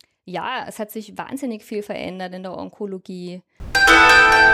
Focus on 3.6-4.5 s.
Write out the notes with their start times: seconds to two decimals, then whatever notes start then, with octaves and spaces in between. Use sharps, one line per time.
3.75 G5
3.87 B3 E4 A4 F#5
4.09 G5
4.32 G5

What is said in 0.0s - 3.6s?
Ja, es hat sich wahnsinnig viel verändert in der Onkologie.